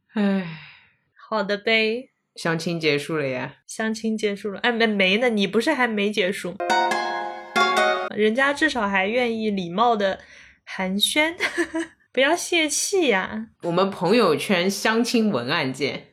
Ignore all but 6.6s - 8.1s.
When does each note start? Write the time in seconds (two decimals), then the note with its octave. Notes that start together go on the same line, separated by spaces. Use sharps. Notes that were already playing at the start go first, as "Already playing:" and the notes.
Already playing: F4 C5 D#5
6.70 F#5 A#5
6.91 G#5 C6
7.56 F#4 C#5 F5 G#5
7.77 D#5 F#5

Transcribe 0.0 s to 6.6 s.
唉，好的呗，相亲结束了呀。相亲结束了。哎，没没呢，你不是还没结束吗？